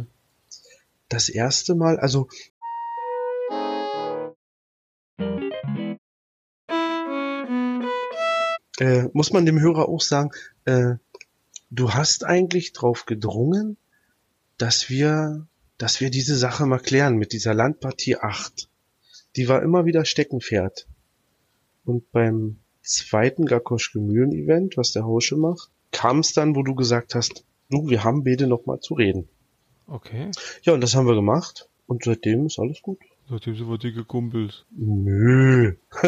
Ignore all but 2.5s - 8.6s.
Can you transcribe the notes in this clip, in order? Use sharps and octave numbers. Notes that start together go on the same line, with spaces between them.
A#5
B4
A3 C4 D#4 G#4 C#5
A#2 D#3 B4
F2 G3 A#4 D5
C#4 G4
C5 D#5
C#3 G#3
E3 G3 G#3 B3 E4 D5
E4
C#4
B3
B4
E5